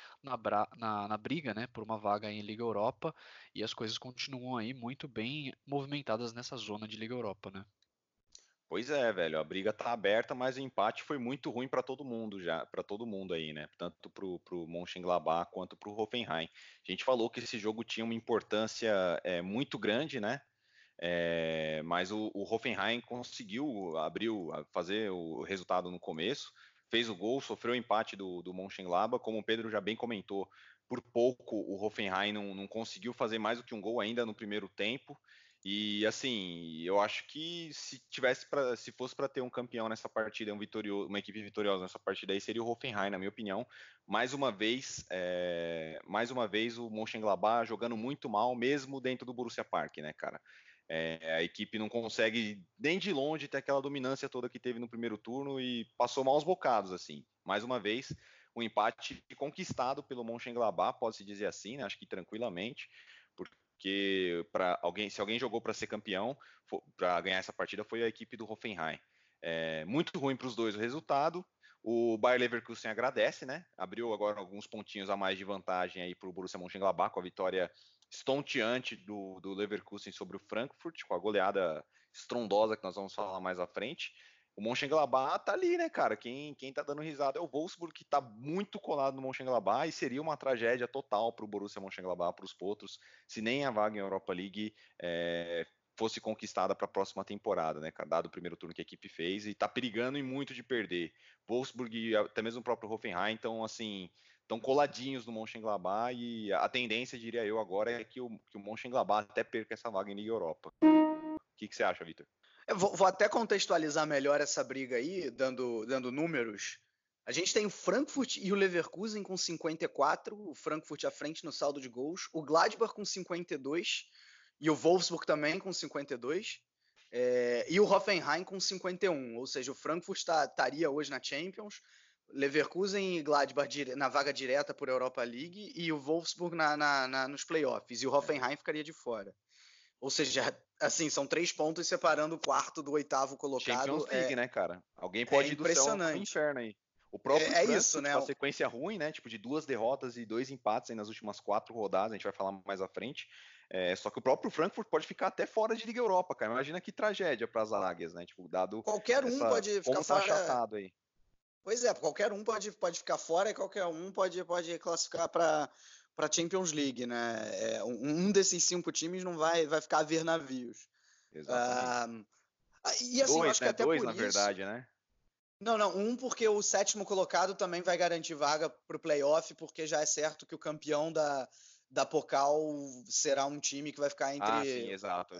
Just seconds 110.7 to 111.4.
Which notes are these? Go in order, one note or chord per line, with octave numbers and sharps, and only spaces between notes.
D#4